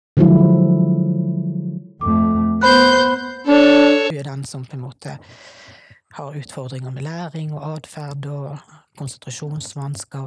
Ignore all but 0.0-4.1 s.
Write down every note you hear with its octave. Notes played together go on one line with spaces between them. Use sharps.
D3 F3 F#3 G#3 E4
F2 A3 D6
B3 C5 B5 F#6 G6
D4 A4 C#5